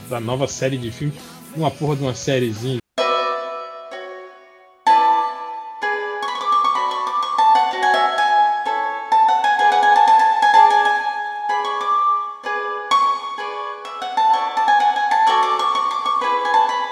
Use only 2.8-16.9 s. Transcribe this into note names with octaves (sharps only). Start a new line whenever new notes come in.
F#4 B4 D5 E5
F#4 C#5
E4 B4 D5 A5
G#4 B4 D5
C#6
B5
C#6
D6
C#6
C#6
F#4 A4 D5 B5
C#6
D6
C#6
A5
F#5
F#4 C#5
G#5
E5
G#5
E4 A4 C#5
A5
F#5
G#5
G#4 B4 D5 G#5
F#5
G#5
A5
A5
A5
G#5
G#4 D5 A5
G#5
G#5
G#4 D5 B5
C#6
D6
G#4 B4 D5
C#6
G#4 B4 D5
E5
F#5
A5
E4 A4 D5 C#6
A5
G#5
F#5
G#5
A5
F#4 A4 D5 C#6
D6
C#6
C#6
D6
C#6
E4 G#4 B4 B5
G#5
A5
B5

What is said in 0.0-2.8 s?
da nova série de filme numa porra de uma sériezinha